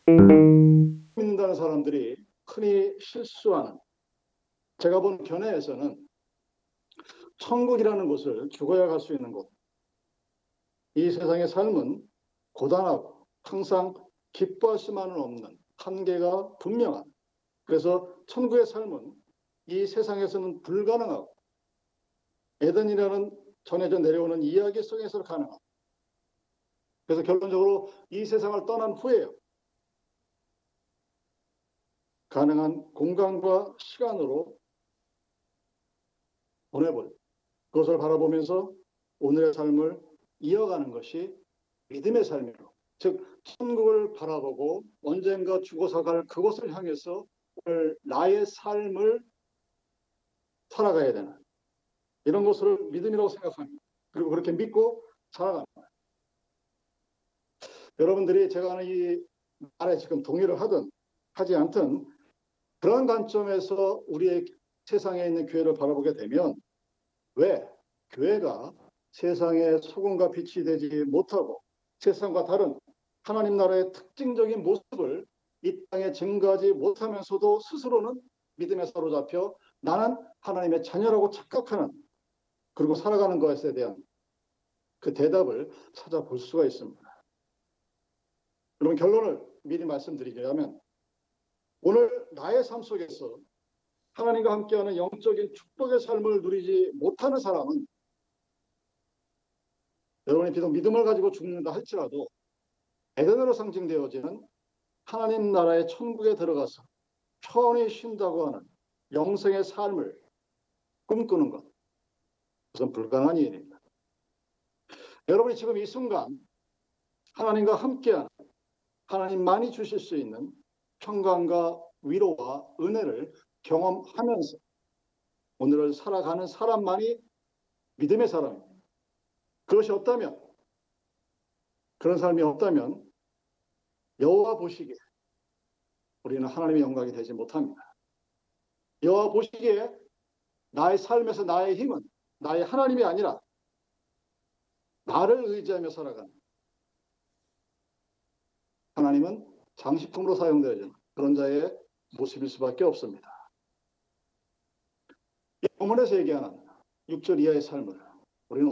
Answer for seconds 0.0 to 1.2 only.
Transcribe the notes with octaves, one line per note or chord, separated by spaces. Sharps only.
E3
G2
D#3